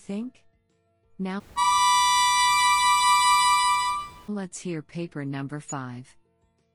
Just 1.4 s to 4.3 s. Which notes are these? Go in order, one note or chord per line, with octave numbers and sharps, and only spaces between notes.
B5 D6